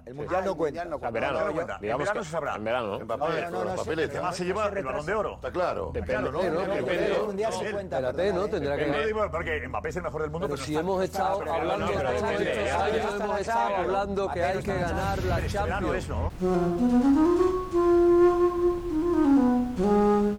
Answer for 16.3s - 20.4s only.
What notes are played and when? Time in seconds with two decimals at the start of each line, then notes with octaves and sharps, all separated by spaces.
16.40 F#3
16.54 F3
16.78 B3
16.90 B3
17.02 C#4
17.14 D#4
17.26 F4
17.37 F#4
17.72 F4
18.90 D#4
19.02 F4
19.14 D#4
19.25 C#4
19.37 B3
19.77 F#3
19.84 G#3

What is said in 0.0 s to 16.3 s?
El mundial no cuenta. El verano cuenta. En verano se sabrá. En verano. En papeles. Además se lleva el balón de oro. Está claro. Depende, ¿no? El mundial se cuenta. Espérate, ¿no? Tendrá que. Porque Mbappé es el mejor del mundo. Pero si hemos estado hablando hemos estado hablando que hay que ganar la Champions.